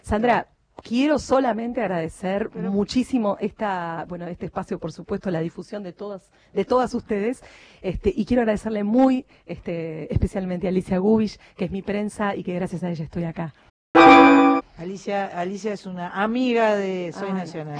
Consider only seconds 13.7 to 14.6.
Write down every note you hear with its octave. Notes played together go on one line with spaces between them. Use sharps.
E4 B4 G5 G#5 D6 D#6
C#4 B4 D6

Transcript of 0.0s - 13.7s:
Sandra, quiero solamente agradecer muchísimo esta, bueno, este espacio, por supuesto, la difusión de todas, de todas ustedes, este, y quiero agradecerle muy, este, especialmente a Alicia Gubich, que es mi prensa y que gracias a ella estoy acá.